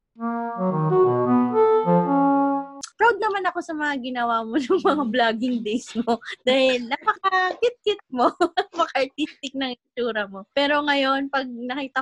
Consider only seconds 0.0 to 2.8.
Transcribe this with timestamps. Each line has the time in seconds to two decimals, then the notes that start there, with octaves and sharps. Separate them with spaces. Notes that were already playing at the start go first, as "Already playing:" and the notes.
0.18 A#3
0.58 F#3
0.72 D#3
0.91 F#4
1.05 B2
1.26 B3
1.51 A4
1.86 F3
2.06 C#4